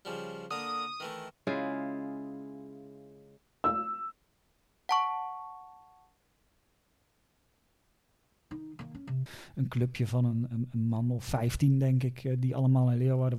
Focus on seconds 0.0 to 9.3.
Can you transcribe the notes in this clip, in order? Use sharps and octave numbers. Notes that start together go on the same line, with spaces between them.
C#3 F3 G3
D3 A#3 D#6
D#3 E3 A3
C#3 G#3 E4 F4
E6
F#5 A5 C#6
D#3 D#4
D#3 A#3
C#4
C3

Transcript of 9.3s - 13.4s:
een clubje van een, een, een man of 15, denk ik, die allemaal in Leeuwarden